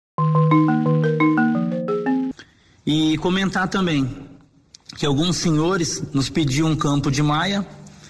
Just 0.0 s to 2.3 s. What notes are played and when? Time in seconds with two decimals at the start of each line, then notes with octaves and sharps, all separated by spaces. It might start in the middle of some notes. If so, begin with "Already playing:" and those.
0.18 D#3
0.35 D#3
0.51 D#4
0.68 A#3
0.86 D#3
1.04 A#4
1.20 D#4
1.37 A#3
1.55 F3
1.72 C5
1.88 G#4
2.06 C4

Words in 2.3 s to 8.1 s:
e comentar também que alguns senhores nos pediam um campo de maia